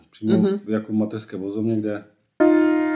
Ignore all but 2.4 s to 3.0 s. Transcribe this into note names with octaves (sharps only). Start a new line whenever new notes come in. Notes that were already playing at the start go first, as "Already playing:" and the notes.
Already playing: D#4 F4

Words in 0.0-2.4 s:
Přímo mm-hmm. v, jako v mateřské vozovně, kde